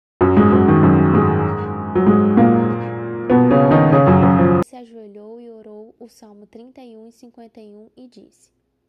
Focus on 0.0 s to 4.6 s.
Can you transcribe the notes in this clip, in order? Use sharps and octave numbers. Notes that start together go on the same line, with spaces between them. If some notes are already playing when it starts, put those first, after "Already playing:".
F#2 F#3
G#2 G#3
F#2 F#3
D#3
F#2 F#3
G#2 G#3
F#3
G#2 G#3
A#2 A#3
B2 B3
C#3 C#4
D#3 D#4
C#3 C#4
F#2 F#3
F#2 F#3
F3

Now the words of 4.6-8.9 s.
se ajoelhou e orou o Salmo 31 e 51 e disse: